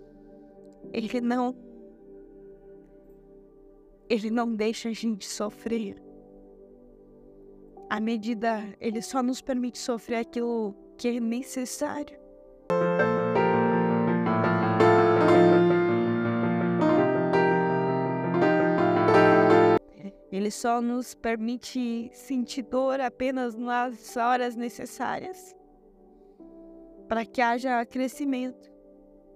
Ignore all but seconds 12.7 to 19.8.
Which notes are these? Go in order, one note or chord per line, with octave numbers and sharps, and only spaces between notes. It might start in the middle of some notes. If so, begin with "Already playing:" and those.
Already playing: F3 A4 C5
F3
A#2 A4 C5
A#2
F3 G4 A#4
A#2
F3
A#2
F3
A2
F3
A2
A2 F4 A4
A2
F3 D#4
F4
F3
F3
F3
A#2
A#2
A#2
F3
F3
F3 D#4
F4
C3 D#4 G4
F3
F3 G4 A#4
F3
C3
C3
F3
F3
F4
F3 D#4 G4
F3
A2 F4
A2
A4
F3 D#4 G4
A2
A2 F4 A4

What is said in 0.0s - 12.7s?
Ele não. Ele não deixa a gente sofrer. À medida, ele só nos permite sofrer aquilo que é necessário.